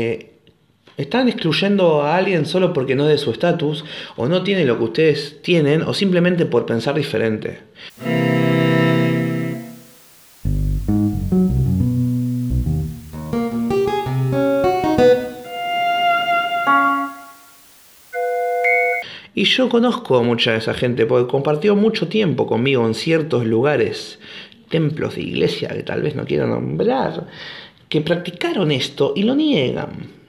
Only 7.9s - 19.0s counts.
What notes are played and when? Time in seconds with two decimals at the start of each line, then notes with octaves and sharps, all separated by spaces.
8.01 C3 E3 A#3
10.45 G1
10.88 G#2
11.13 F#1
11.32 F#3
11.50 C2
11.66 F#2
11.80 B2
12.50 B1
12.66 D#2
13.13 D#2
13.33 A#3
13.52 A#2
13.71 G4
13.87 G#4
14.06 C3
14.32 C#4
14.64 F#4
14.84 D#4
14.98 B3
15.49 F5
16.67 C#4
18.13 B4 F5
18.64 C7 C#7